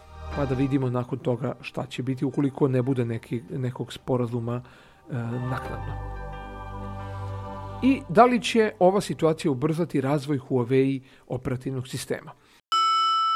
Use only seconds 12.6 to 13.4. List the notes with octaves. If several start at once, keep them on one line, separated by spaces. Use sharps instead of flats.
E6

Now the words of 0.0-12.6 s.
pa da vidimo nakon toga šta će biti ukoliko ne bude neki, nekog sporazuma e, naknadno. I da li će ova situacija ubrzati razvoj Huawei operativnog sistema?